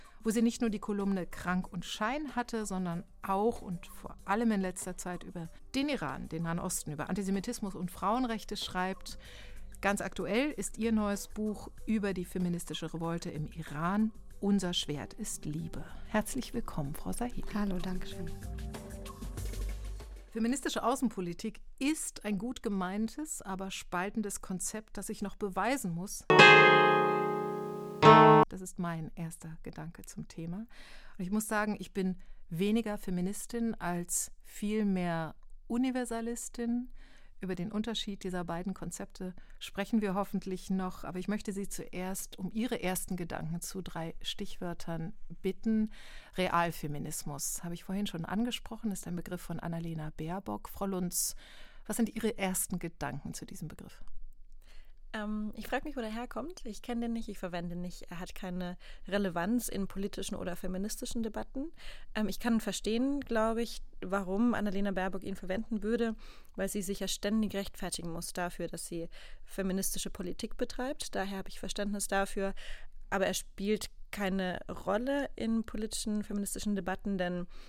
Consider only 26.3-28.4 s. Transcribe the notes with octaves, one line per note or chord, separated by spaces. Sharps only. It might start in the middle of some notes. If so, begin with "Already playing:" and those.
Already playing: D#3 F#3 A3 F#4
G#4 C5
D#3 A3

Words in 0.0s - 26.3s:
wo sie nicht nur die Kolumne Krank und Schein hatte, sondern auch und vor allem in letzter Zeit über den Iran, den Nahen Osten, über Antisemitismus und Frauenrechte schreibt. Ganz aktuell ist ihr neues Buch über die feministische Revolte im Iran. Unser Schwert ist Liebe. Herzlich willkommen, Frau Sahebi. Hallo, danke schön. Feministische Außenpolitik ist ein gut gemeintes, aber spaltendes Konzept, das sich noch beweisen muss.